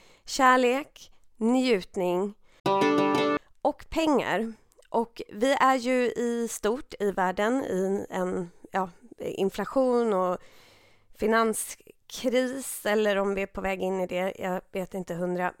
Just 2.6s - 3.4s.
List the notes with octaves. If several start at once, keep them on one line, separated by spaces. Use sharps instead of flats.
G3
D4 A4
G3
D4 A4